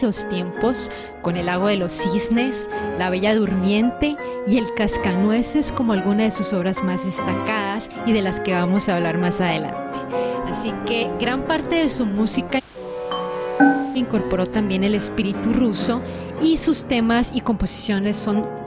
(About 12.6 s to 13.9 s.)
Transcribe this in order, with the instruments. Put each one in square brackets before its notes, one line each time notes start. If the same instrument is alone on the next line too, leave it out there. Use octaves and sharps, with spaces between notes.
[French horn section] D3 F#3 B4
[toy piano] C#6
C#4